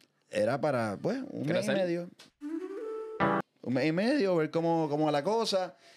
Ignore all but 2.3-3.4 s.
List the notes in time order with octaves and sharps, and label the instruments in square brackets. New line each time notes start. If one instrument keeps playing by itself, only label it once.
[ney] D4
E4
F#4
G4
B4
A4
[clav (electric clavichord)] C#3 E3 G3 [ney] B4